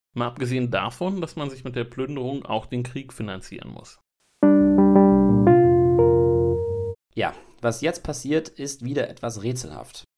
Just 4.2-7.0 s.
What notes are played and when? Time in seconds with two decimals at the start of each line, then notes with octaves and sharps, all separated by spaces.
4.43 G3 D4
4.61 C2
4.78 G3
4.95 G3
5.12 C2
5.29 A#2
5.47 C3 F4
5.64 F2
5.82 C3
5.99 F2 A#4
6.17 C3
6.34 F2
6.51 G2
6.69 G2